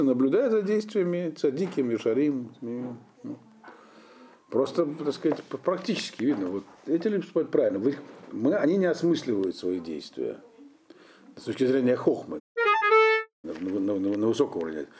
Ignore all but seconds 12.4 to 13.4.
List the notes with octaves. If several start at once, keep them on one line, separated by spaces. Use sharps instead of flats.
A#4
G#4
A5
G#4
A4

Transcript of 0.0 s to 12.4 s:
наблюдая за действиями цадиким, Ешарим. Ну, Просто, так сказать, практически видно. Вот эти люди поступают правильно. Вы мы, они не осмысливают свои действия. С точки зрения хохмы,